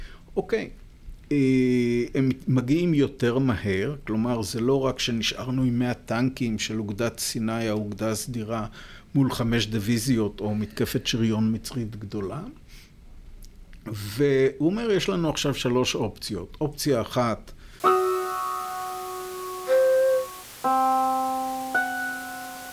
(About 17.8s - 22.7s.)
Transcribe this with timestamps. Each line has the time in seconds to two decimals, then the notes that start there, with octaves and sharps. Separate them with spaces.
17.84 F#4 D#6 E6
19.68 C5
20.64 C4
21.75 F#5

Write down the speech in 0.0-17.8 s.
אוקיי. אה, הם מגיעים יותר מהר, כלומר זה לא רק שנשארנו עם 100 טנקים של אוגדת סיני, האוגדה הסדירה, מול חמש דיוויזיות או מתקפת שריון מצרית גדולה. והוא אומר, יש לנו עכשיו שלוש אופציות. אופציה אחת